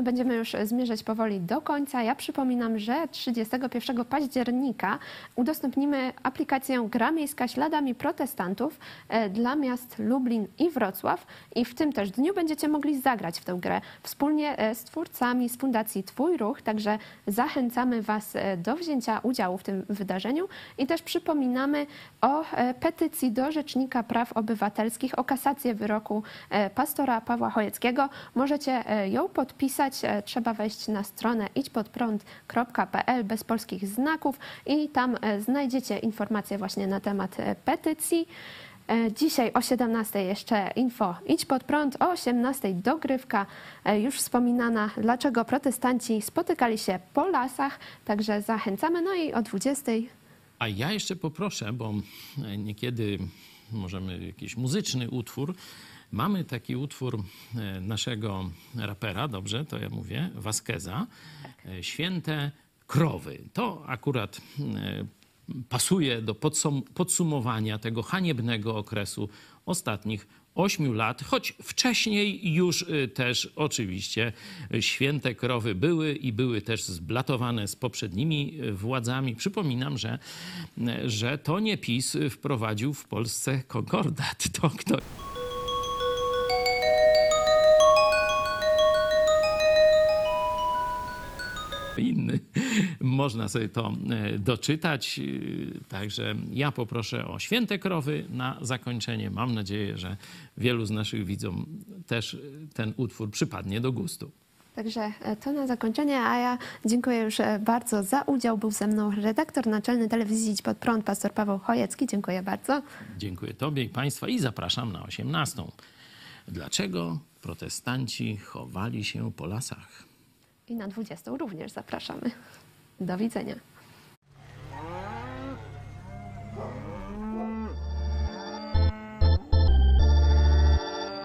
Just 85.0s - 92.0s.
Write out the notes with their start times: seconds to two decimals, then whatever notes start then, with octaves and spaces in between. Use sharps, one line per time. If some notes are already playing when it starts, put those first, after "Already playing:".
85.19 C#6
85.35 B4
85.51 C#6
85.68 C#6
85.83 C#6
86.00 B4
86.17 C#6
86.34 B4
86.50 F#5
86.66 F#5
86.82 D#5
86.98 D#5
87.15 F#5
87.31 D#6
87.47 D#5
87.64 D#5
87.80 C#6
87.96 G#5
88.12 F#6
88.29 C#6
88.46 F#6
88.62 D#5
88.79 C#6
88.94 F#6
89.11 D#5
89.27 D#6
89.43 G#5
89.60 D#5
89.76 D#5
89.93 D#6
90.09 G#5
90.25 B5
90.41 B5
90.58 B5
90.75 F#6
90.90 F#6
91.08 F#6
91.23 C#5
91.39 F#6
91.56 D#6
91.72 C#5